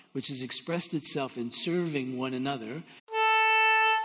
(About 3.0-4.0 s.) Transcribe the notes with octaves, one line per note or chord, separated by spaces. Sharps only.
A4